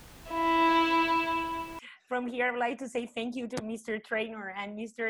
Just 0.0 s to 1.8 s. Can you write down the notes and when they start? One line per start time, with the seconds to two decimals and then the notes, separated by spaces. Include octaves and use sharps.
0.31 E4